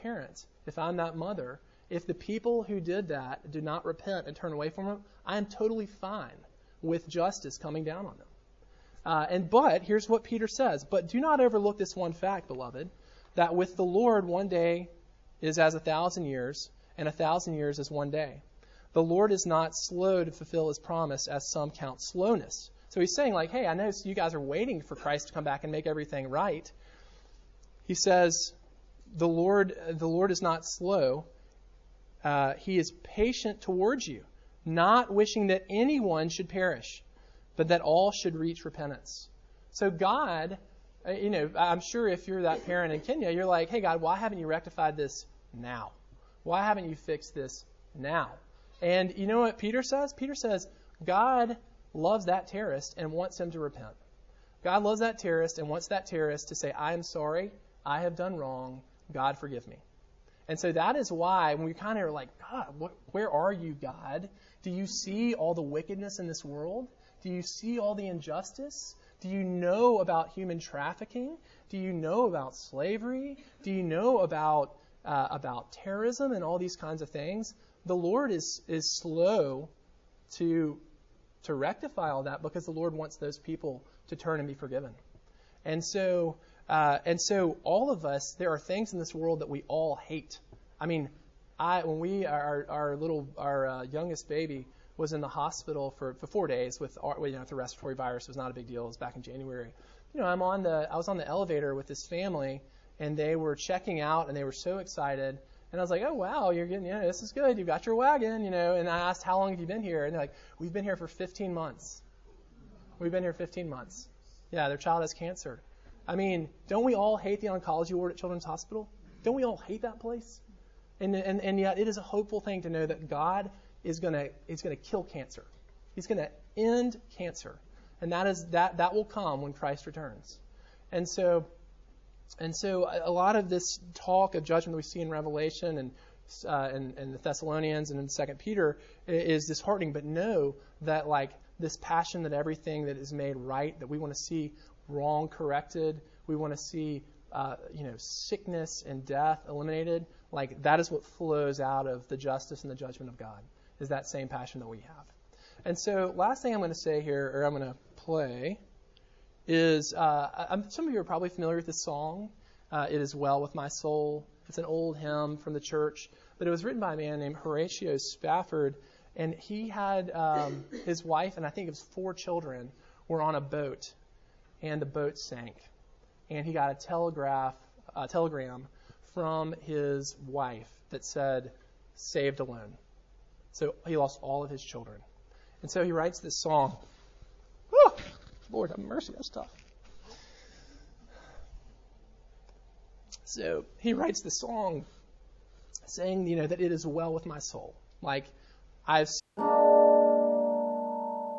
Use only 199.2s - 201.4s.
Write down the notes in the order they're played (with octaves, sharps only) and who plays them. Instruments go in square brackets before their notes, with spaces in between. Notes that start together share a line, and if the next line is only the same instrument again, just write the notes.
[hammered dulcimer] G#3 A#3 D4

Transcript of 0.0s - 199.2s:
parent, if I'm that mother, if the people who did that do not repent and turn away from them, I am totally fine with justice coming down on them. Uh, and but here's what Peter says: But do not overlook this one fact, beloved, that with the Lord one day is as a thousand years, and a thousand years is one day. The Lord is not slow to fulfill His promise, as some count slowness. So he's saying, like, hey, I know you guys are waiting for Christ to come back and make everything right. He says, the Lord, the Lord is not slow. Uh, he is patient towards you, not wishing that anyone should perish but that all should reach repentance. So God, uh, you know, I'm sure if you're that parent in Kenya, you're like, hey, God, why haven't you rectified this now? Why haven't you fixed this now? And you know what Peter says? Peter says, God loves that terrorist and wants him to repent. God loves that terrorist and wants that terrorist to say, I am sorry, I have done wrong, God forgive me. And so that is why when we kind of are like, God, what, where are you, God? Do you see all the wickedness in this world? Do you see all the injustice? Do you know about human trafficking? Do you know about slavery? Do you know about uh, about terrorism and all these kinds of things? The Lord is is slow to to rectify all that because the Lord wants those people to turn and be forgiven. And so uh, and so all of us, there are things in this world that we all hate. I mean, I when we our our little our uh, youngest baby was in the hospital for, for four days with you know, the respiratory virus. It was not a big deal. It was back in January. You know, I'm on the I was on the elevator with this family, and they were checking out, and they were so excited. And I was like, oh wow, you're getting, yeah, this is good. You've got your wagon, you know. And I asked, how long have you been here? And they're like, we've been here for 15 months. We've been here 15 months. Yeah, their child has cancer. I mean, don't we all hate the oncology ward at Children's Hospital? Don't we all hate that place? And, and, and yet it is a hopeful thing to know that God is going to is going to kill cancer. He's going to end cancer. And that is that that will come when Christ returns. And so and so a lot of this talk of judgment that we see in Revelation and uh, and, and the Thessalonians and in Second Peter is disheartening. But know that like this passion that everything that is made right, that we want to see wrong corrected, we want to see uh, you know sickness and death eliminated. Like that is what flows out of the justice and the judgment of God. Is that same passion that we have. And so, last thing I'm going to say here, or I'm going to play, is uh, some of you are probably familiar with this song. Uh, it is well with my soul. It's an old hymn from the church, but it was written by a man named Horatio Spafford, and he had um, his wife and I think it was four children were on a boat, and the boat sank, and he got a telegraph, a telegram from his wife that said, "Saved alone." So he lost all of his children, and so he writes this song. Oh, Lord have mercy, that's tough. So he writes the song saying, you know, that it is well with my soul. Like, I've,